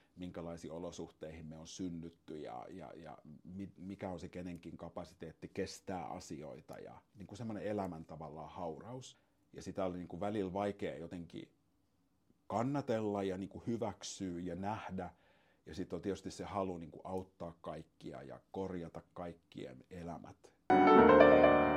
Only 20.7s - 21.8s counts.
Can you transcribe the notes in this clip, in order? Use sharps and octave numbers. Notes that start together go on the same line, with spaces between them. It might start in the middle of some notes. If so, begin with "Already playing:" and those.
Already playing: F#1 F#2 D3 G3 F#5
A4
D#2 D3 A3 A#4
C5
D5
D#5
D5